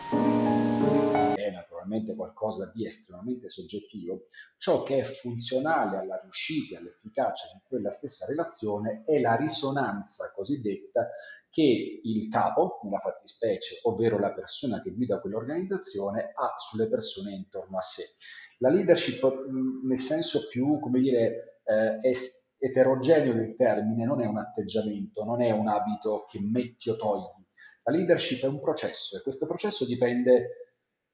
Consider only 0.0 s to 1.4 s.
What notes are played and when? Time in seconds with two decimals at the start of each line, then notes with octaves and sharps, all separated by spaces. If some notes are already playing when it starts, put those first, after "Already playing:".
Already playing: A#5
0.12 A#2 G#3 B3 D4
0.46 G#5
0.80 D3 G#3 D4
1.15 F#5